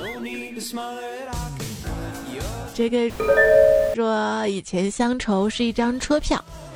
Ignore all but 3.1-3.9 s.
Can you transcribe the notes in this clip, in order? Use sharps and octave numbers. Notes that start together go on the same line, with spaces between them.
A4
C#5
D#5